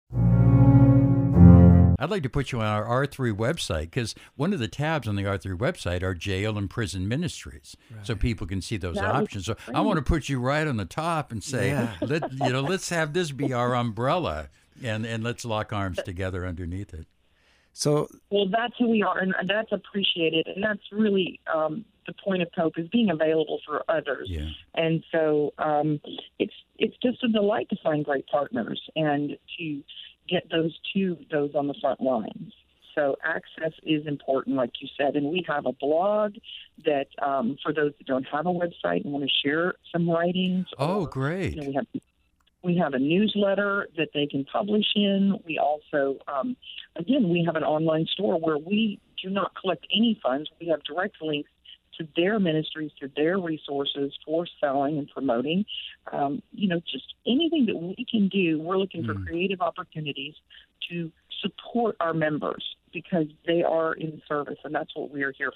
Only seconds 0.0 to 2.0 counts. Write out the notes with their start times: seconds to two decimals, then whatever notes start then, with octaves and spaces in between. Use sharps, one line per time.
0.14 A#1 C3 F3 C#4
1.32 A#1 F2 A2 C3 F3